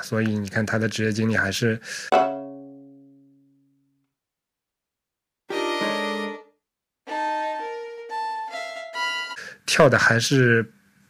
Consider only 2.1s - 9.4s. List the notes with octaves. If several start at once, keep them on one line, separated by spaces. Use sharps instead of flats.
C#3 E5 F#5
D4 D#4 F4 G4 A#4 D#5
G#3 D#4 A4 C#5
D#4 A5
A#4
A5
E5 F5
B5 F6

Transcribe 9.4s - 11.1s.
跳的还是